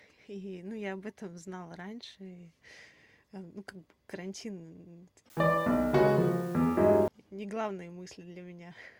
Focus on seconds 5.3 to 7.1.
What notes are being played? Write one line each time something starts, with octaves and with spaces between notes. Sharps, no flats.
E3 D5
B1
C#3 G#3 A#3 F#4 F#5
F3
E2
G2 F#3 G#3 D#4 E4